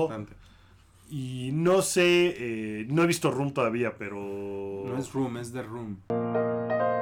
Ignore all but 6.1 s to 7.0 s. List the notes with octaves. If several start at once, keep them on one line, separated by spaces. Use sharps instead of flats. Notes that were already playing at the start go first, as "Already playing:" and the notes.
Already playing: A#2 F3 A#3 A#4 D#5 F5
A#4 D#5
D#5
C5 F5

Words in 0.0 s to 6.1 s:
importante. Y no sé, eh, no he visto Room todavía, pero... No es Room, es The Room.